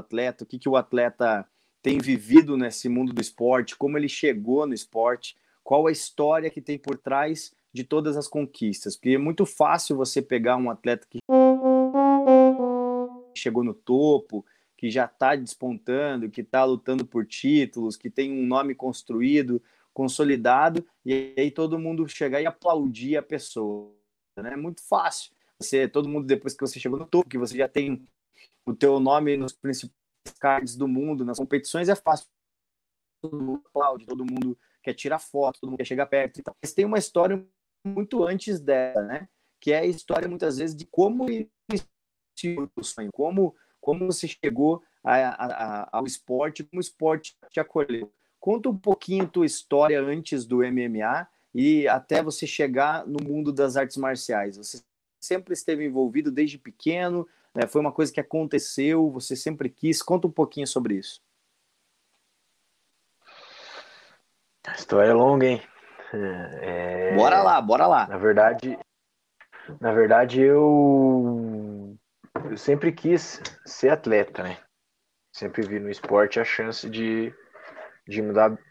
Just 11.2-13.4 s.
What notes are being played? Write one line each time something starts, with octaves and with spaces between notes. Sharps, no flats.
C4
C4
C#4
C4
B3